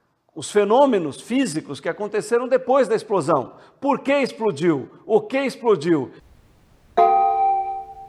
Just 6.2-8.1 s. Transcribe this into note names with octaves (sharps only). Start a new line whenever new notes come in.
F#4 A4 F5 G5